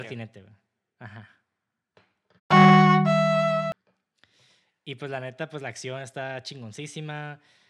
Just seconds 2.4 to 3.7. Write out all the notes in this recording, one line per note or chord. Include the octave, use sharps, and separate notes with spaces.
D#3 G3 F#4
E5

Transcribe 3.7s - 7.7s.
Y pues la neta, pues la acción está chingoncísima.